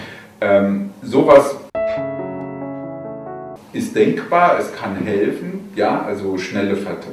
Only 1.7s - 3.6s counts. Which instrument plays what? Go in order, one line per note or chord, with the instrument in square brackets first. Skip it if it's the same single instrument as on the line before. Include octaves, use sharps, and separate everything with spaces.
[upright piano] A3 [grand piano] E5
[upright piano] C#3
F#3
C#3
C#4
E3
A3
F#4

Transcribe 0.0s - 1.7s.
Ähm, sowas